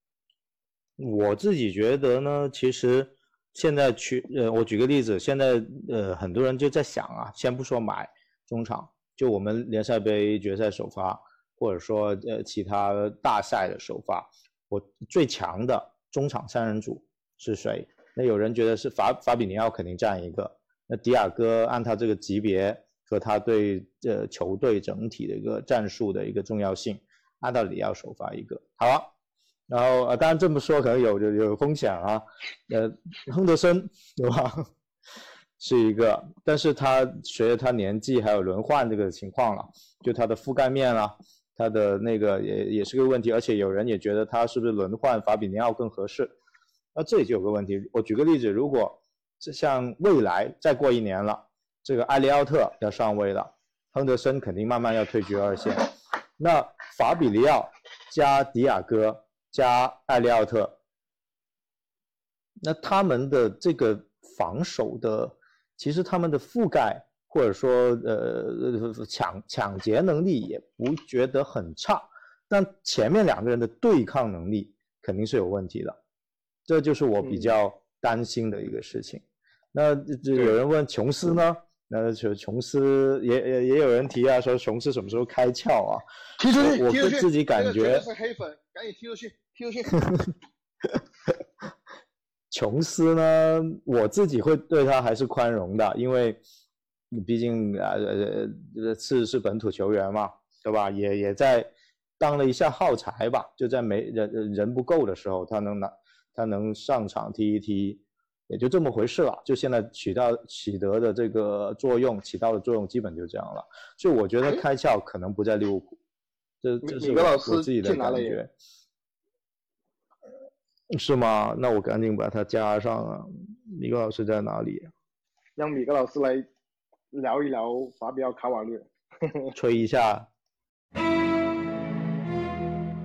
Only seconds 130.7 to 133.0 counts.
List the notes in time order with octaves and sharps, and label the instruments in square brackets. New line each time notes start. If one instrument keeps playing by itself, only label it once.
[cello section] F2 C#3 F#3 A#3 C#4 E4
C#3 E3 A3 C#4
E2 B2 G#3 F4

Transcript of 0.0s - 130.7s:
我自己觉得呢，其实现在去呃，我举个例子，现在呃，很多人就在想啊，先不说买中场。就我们联赛杯决赛首发，或者说呃其他大赛的首发，我最强的中场三人组是谁？那有人觉得是法法比尼奥肯定占一个。那迪亚哥按他这个级别和他对呃球队整体的一个战术的一个重要性，按道理要首发一个。好，然后呃当然这么说可能有有有风险啊，呃亨德森对吧？是一个，但是他随着他年纪还有轮换这个情况了，就他的覆盖面啊，他的那个也也是个问题，而且有人也觉得他是不是轮换法比尼奥更合适？那这里就有个问题，我举个例子，如果像未来再过一年了，这个埃利奥特要上位了，亨德森肯定慢慢要退居二线，那法比尼奥加迪亚哥加艾利奥特，那他们的这个防守的。其实他们的覆盖或者说呃抢抢劫能力也不觉得很差，但前面两个人的对抗能力肯定是有问题的，这就是我比较担心的一个事情。那这有人问琼斯呢？那琼琼斯也也也有人提啊，说琼斯什么时候开窍啊？踢出去，我自己感觉是黑粉，赶紧踢出去，踢出去。琼斯呢，我自己会对他还是宽容的，因为你毕竟啊呃是是本土球员嘛，对吧？也也在当了一下耗材吧，就在没人人不够的时候，他能拿他能上场踢一踢，也就这么回事了。就现在起到起得的这个作用，起到的作用基本就这样了。所以我觉得开窍可能不在利物浦，这这是我自己的感觉。是吗？那我赶紧把它加上啊！米格老师在哪里？让米格老师来聊一聊法比奥卡瓦略，吹一下。